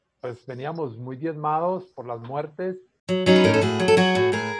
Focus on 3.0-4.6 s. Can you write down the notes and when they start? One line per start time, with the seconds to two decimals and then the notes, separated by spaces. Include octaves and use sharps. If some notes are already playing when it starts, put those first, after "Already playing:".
3.09 F#3
3.26 F#3 C#4 D#4
3.36 B4
3.44 A2 A#4
3.54 A4
3.61 A2 F#4 G#4
3.80 F#3
3.88 A4
3.97 F#3 F#4 G#4
4.15 A2
4.32 A2 G#4 A#4